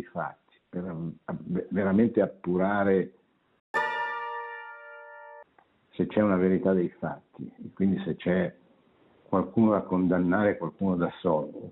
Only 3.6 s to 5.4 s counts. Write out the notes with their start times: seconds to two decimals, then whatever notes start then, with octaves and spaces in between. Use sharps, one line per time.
3.74 A#4 D5 A5